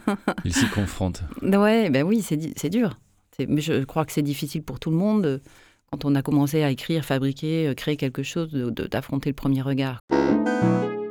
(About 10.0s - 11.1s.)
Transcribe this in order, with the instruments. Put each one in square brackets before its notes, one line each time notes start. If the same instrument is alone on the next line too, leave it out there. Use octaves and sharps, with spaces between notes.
[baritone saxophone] C#2 [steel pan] E4 B4 A#5
[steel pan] A3 D4 C5 [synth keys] D#4
[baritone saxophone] B3 [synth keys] G6
[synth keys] B2 F#3 E4
G#4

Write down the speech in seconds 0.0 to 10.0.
Il s'y confronte. Ouais, ben oui, c'est dur. Mais je crois que c'est difficile pour tout le monde quand on a commencé à écrire, fabriquer, euh, créer quelque chose, d'affronter le premier regard.